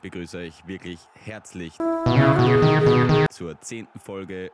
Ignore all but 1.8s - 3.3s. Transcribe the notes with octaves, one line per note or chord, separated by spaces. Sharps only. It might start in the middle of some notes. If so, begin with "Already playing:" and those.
Already playing: E4
B2
C#3 E4
B2 F#4
G#4
D#3
G#4
B2
D#3 G#4